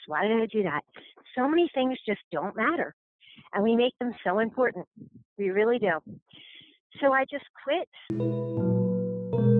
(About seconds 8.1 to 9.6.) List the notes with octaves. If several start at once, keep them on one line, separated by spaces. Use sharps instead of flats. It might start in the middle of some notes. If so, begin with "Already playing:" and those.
Already playing: B2 G#3 E4
B4
A#2 F#3
B2 A#4
G#3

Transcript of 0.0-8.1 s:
Why did I do that? So many things just don't matter. And we make them so important. We really do. So I just quit